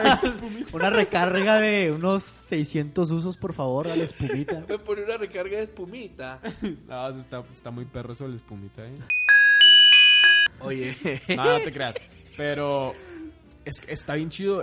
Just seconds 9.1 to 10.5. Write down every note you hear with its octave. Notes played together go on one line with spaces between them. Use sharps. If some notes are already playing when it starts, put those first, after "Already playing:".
Already playing: D#7
G#6
F#7
D#7
G#6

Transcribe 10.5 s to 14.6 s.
Oye, No, no te creas. Pero es que está bien chido.